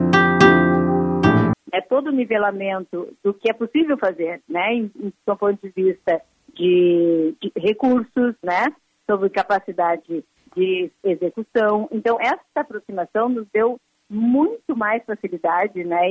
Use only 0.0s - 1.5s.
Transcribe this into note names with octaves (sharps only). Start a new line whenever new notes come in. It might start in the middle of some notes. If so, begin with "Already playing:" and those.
Already playing: F2 D3 F3 C4 E4
G4
F2 D3 F3 C4 E4 G4
A#1 A2 E3 A3 G4